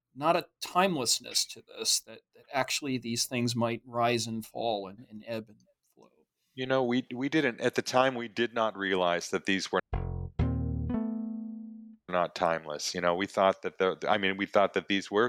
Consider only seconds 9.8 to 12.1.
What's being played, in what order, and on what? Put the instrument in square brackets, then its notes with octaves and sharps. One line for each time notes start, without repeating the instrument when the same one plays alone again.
[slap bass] F1
D#2 A#2 C4
A3 B3